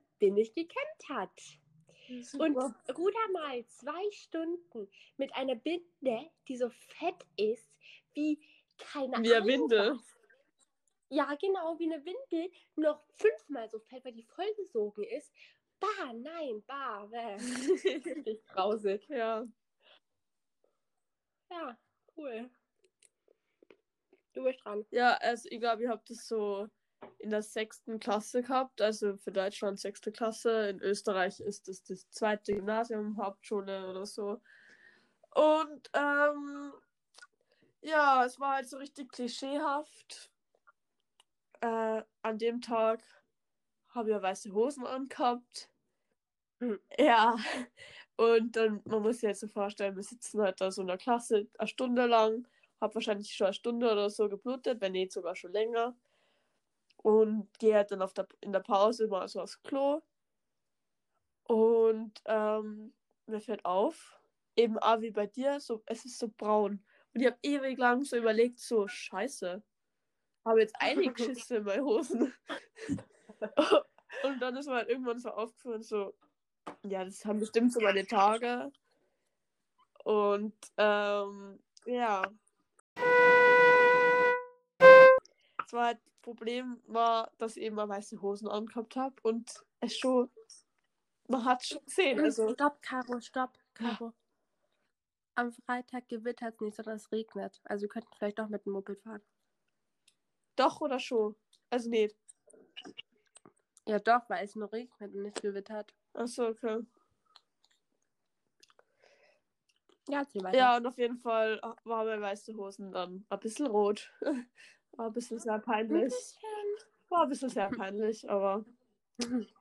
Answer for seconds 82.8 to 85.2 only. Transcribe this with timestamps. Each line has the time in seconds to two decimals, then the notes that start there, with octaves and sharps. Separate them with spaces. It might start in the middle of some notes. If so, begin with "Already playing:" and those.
83.02 B4
84.82 C5